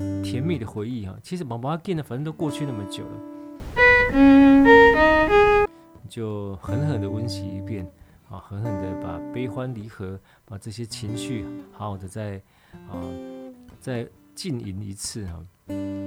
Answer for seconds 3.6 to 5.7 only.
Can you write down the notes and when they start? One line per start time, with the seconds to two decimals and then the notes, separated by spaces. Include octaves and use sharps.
3.77 B4
4.12 C#4
4.65 A#4
4.97 D#4
5.30 G#4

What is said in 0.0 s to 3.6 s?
甜蜜的回忆哈。其实宝宝变的，反正都过去那么久了，